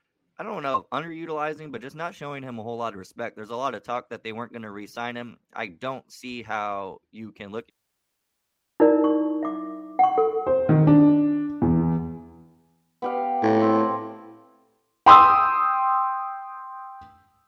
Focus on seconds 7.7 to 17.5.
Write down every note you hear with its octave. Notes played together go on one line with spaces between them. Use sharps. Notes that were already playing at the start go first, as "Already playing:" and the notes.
D#4 E4 A#4 D5
C#6
E5 D6
F#5 C#6
A4
C5
D#3
D4
E2
B3 G4 F5
A2
C4
G5 C6 D#6 E6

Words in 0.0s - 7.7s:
I don't know, underutilizing, but just not showing him a whole lot of respect. There's a lot of talk that they weren't going to re-sign him. I don't see how you can look